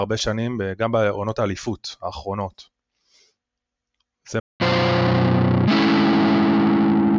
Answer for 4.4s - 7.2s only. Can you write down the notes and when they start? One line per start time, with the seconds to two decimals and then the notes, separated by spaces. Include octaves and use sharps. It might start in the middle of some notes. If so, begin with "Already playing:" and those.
4.61 F#2 B2 F4 C5
5.68 G#3 A3 C#4 E4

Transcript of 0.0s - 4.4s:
הרבה שנים, גם בעונות האליפות האחרונות. זה